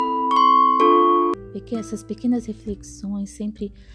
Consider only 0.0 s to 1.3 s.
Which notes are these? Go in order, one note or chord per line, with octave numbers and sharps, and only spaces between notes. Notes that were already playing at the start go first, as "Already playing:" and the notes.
Already playing: C4 E4 A4 B5
C#6
C6
D4 F4 A4 C#6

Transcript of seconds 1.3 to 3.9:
essas pequenas reflexões, sempre